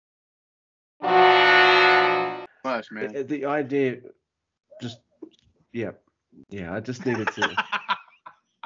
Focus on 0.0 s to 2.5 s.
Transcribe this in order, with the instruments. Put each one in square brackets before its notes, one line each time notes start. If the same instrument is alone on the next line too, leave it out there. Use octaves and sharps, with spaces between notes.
[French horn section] B2 F3 F#3 D4 F#4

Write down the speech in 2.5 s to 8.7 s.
Much, man. The, the idea, just yeah, yeah. I just needed to.